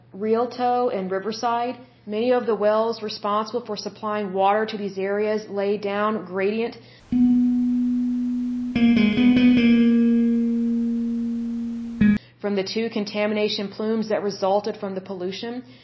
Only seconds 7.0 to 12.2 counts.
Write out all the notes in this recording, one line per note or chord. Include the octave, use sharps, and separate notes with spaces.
B3
A#3
G#3
B3
B3
A#3
G#3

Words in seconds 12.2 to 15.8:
from the two contamination plumes that resulted from the pollution.